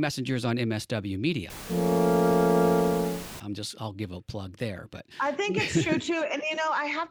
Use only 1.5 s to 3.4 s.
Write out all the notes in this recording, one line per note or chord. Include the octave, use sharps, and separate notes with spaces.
F3 A3 A#3 C#4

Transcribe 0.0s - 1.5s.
messengers on MSW Media.